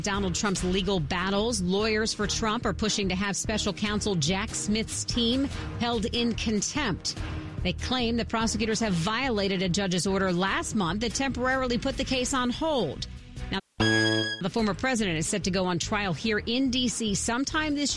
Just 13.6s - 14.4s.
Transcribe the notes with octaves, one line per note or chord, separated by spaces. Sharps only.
A2 G#6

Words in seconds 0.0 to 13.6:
Donald Trump's legal battles. Lawyers for Trump are pushing to have special counsel Jack Smith's team held in contempt. They claim the prosecutors have violated a judge's order last month that temporarily put the case on hold. Now,